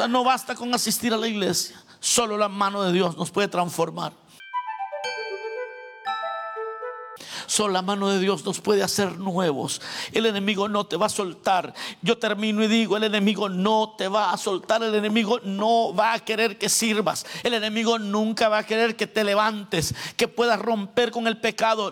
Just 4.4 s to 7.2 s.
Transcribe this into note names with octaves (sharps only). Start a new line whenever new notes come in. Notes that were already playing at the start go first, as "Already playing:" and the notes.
Already playing: G6 D7 G7
B5
A5
G5
D5
B4 A5 G6 D7 G7
A4
G4
A4
B4
G5 A5 E6 A6
E5
A4
B4